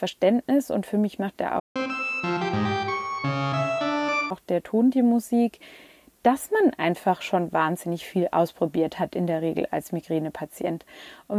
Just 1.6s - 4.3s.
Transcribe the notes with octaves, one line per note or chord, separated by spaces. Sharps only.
C4
E6
F3
G4
G#2
G4
C#6
C#3
E5
D4
D6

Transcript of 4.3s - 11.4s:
auch der Ton die Musik dass man einfach schon wahnsinnig viel ausprobiert hat in der Regel als Migränepatient. Und